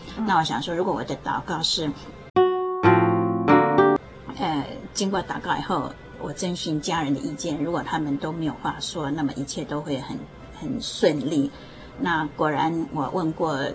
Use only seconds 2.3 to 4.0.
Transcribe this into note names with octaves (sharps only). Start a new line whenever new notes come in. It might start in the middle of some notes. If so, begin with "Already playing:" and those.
F#4
A2 F3 C4 F#4
D3 A#3 F#4
G4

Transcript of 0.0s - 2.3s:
那我想说，如果我的祷告是，